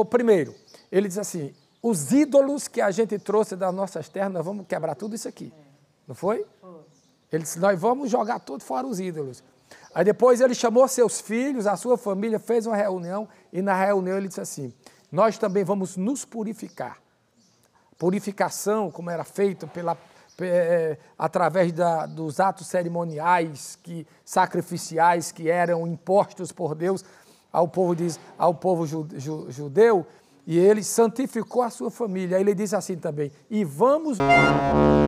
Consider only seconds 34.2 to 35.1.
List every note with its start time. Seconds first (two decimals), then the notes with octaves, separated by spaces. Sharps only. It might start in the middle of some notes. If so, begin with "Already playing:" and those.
Already playing: C#3
34.29 D2 F5
34.63 D2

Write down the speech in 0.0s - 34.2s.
primeiro, ele diz assim: os ídolos que a gente trouxe das nossas terras, nós vamos quebrar tudo isso aqui. Não foi? Ele disse: nós vamos jogar tudo fora os ídolos. Aí depois ele chamou seus filhos, a sua família, fez uma reunião e na reunião ele disse assim: nós também vamos nos purificar. Purificação, como era feito pela, é, através da, dos atos cerimoniais, que, sacrificiais que eram impostos por Deus ao povo, diz, ao povo judeu, e ele santificou a sua família. Aí ele diz assim também: e vamos